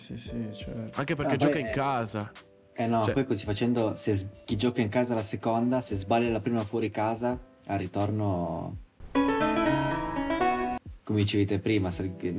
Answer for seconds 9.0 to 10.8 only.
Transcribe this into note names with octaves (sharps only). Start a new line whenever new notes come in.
C#4 B4
A4
A3 D#4
E4
C#3 D#4
E3
C#4
E4
B3 F#4